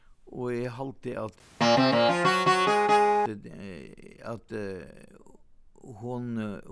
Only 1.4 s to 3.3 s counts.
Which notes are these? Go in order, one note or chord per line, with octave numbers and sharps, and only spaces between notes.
A#2 A#3
C3 C4
A#2 A#3
F3 F4
F#3 F#4
F#3 F#4
G#3 G#4
G#3 G#4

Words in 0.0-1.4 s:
og jeg halte at,